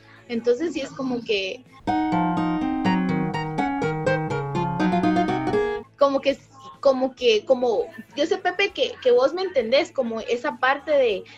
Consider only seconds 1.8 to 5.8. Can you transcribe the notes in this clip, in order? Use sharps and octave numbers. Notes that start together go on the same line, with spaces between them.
D#4 F#5
F3
D#4
C4
F#3 A#5
D#3
D#3 A#5
C#4 F#5
D#3 A#4
D#3 C5
C#3 A#4
F3 F4
F#3 D#4
F4
D#4 F4
F4
C3 F#4
F#4
A#3 G#4